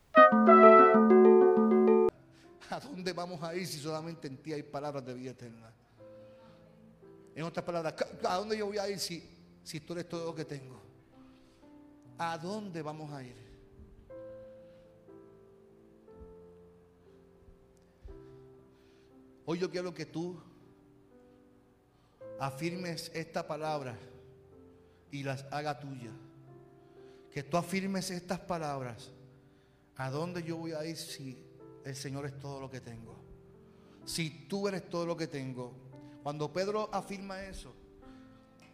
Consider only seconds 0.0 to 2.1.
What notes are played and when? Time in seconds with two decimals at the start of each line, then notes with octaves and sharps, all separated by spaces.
0.16 C4 D#5
0.32 A3
0.47 F#4 E5
0.63 A4
0.79 C4
0.94 A3
1.10 F#4
1.25 A4
1.41 C4
1.57 A3
1.71 F#4
1.88 A4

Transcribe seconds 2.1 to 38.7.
¿a dónde vamos a ir si solamente en ti hay palabras de vida eterna? En otras palabras, ¿a dónde yo voy a ir si si tú eres todo lo que tengo? ¿A dónde vamos a ir? Hoy yo quiero que tú afirmes esta palabra y las haga tuya. Que tú afirmes estas palabras. ¿A dónde yo voy a ir si el Señor es todo lo que tengo? Si tú eres todo lo que tengo. Cuando Pedro afirma eso,